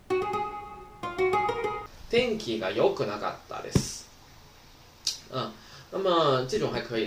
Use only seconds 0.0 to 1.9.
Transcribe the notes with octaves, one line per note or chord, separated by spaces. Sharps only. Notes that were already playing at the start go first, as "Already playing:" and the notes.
F#4
G#4
G#4
F4
F#4
G#4
A#4
G#4